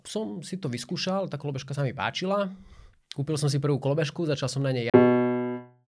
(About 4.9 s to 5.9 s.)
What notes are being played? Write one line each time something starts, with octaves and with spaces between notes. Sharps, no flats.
B2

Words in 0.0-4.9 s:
som si to vyskúšal, tá kolobežka sa mi páčila. Kúpil som si prvú kolobežku, začal som na nej